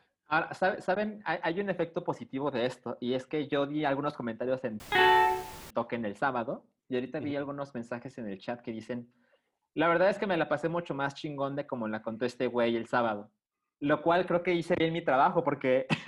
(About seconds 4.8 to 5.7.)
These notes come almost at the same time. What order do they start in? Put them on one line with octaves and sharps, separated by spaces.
G#4 F#4 A4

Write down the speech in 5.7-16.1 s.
Token el sábado, y ahorita vi algunos mensajes en el chat que dicen, la verdad es que me la pasé mucho más chingón de como la contó este güey el sábado. Lo cual creo que hice bien mi trabajo, porque